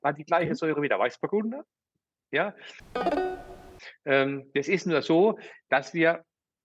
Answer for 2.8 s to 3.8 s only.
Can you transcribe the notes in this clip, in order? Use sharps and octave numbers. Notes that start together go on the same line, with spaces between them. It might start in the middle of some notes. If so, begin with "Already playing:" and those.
B3
F#3
F4
D4
F#4